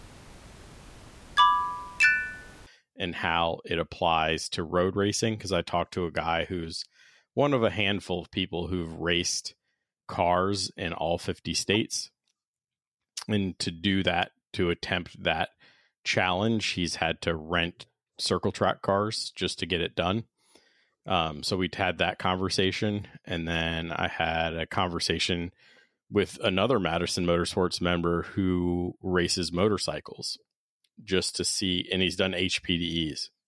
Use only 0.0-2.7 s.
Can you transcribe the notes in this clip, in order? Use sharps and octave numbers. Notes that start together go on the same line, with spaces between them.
B5 D6 G#6
F#6 A6 D7 E7